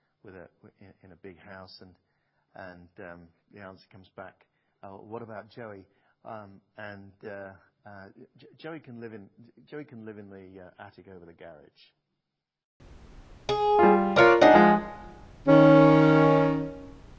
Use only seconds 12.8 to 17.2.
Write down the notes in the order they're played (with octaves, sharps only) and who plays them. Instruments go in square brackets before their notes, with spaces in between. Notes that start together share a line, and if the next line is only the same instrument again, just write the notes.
[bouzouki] G#4
[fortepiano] G3 F4
[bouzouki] D4 C#5 [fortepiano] F4 A#4 D5
[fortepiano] D4 D#4 D#5 [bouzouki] G#4 F#5
[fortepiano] F3 G#3
[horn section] D#3 C#4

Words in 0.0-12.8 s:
with a in a big house, and and the answer comes back, what about Joey? Um, and uh, uh, Joey can live in Joey can live in the uh, attic over the garage.